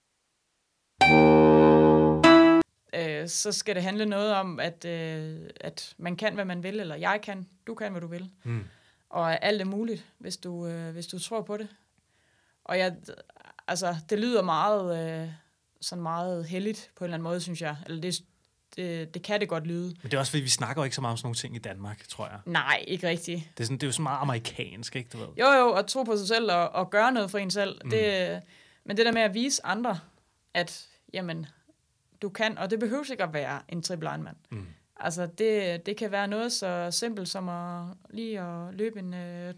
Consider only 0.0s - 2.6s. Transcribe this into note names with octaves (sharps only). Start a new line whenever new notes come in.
D#2 G5
E3 E4